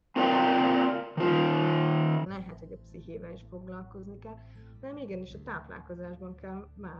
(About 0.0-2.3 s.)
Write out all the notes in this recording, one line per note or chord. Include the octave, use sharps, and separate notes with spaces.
C4 F4 A#4 D5 F5 G5
D#3 F4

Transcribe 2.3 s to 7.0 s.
lehet, hogy a pszichével is foglalkozni kell, hanem igenis a táplálkozásban kell